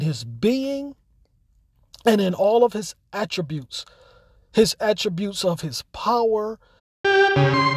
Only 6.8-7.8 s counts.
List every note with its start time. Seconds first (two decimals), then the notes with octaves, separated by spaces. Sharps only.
7.05 G4
7.36 C#3
7.54 C6